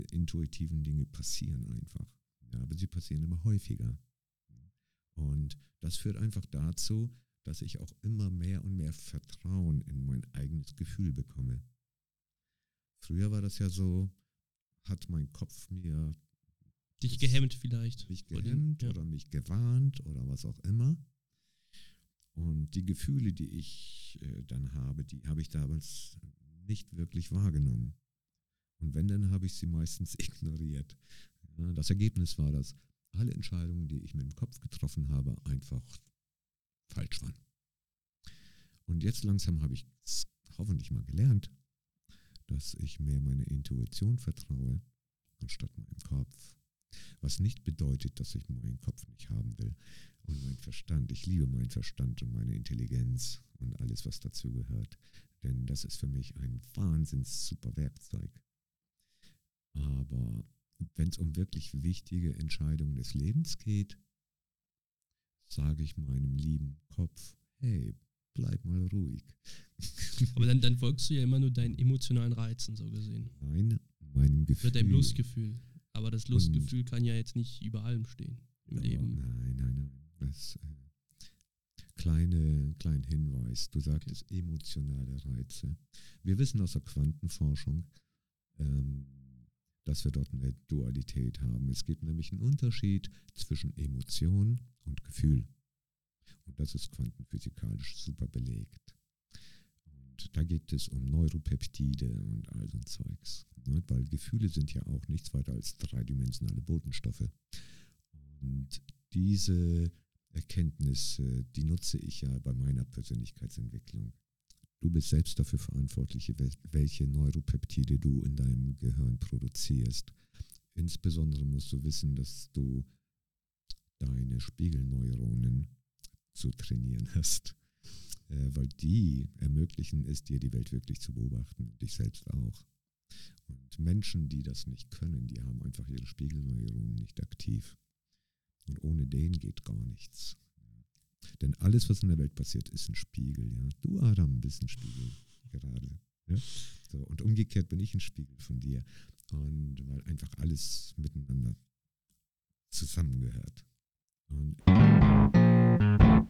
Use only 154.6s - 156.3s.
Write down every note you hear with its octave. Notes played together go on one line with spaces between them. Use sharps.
F#2
A2 D#3 F#3 G3
G#1 C#2
A#2 F3
G#2
D1 A1 F2 A3